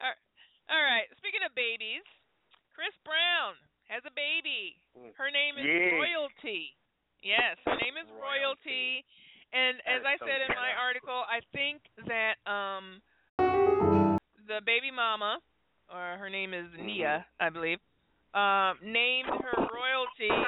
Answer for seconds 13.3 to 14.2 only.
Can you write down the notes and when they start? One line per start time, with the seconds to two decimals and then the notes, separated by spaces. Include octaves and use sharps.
13.39 F#4
13.53 G4
13.66 G#4
13.80 G2 E3 G3 A4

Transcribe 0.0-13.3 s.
All right. All right. Speaking of babies, Chris Brown has a baby. Her name is Yeah. Royalty. Yes, her name is Royalty. And as I said in my article, I think that um